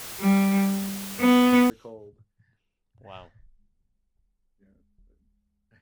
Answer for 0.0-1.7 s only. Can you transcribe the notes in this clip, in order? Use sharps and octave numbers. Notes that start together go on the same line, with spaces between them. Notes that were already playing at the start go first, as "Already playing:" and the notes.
G3
B3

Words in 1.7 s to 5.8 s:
a cold. Wow. Yeah, I